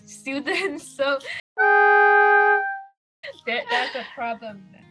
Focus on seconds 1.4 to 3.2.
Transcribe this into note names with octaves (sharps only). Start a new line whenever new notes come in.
G#4 G5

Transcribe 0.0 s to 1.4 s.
student, so